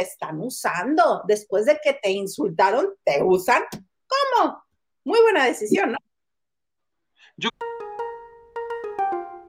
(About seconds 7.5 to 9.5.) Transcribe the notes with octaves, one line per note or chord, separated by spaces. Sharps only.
A#4 A#5
G#4 G#5
A#4 A#5
A#4 A#5
A#4 A#5
G#4 G#5
G4 G5
F4 F5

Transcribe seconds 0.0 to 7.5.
están usando. Después de que te insultaron, te usan. ¿Cómo? Muy buena decisión, ¿no? Yo